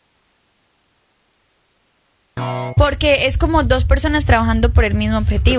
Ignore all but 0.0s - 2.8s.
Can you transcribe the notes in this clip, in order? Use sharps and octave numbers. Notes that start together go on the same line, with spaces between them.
F#2 B2